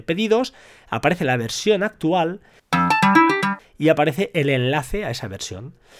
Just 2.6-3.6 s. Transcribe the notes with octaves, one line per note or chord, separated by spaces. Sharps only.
F2
A5
G3
E4
G4
G3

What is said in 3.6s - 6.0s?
y aparece el enlace a esa versión.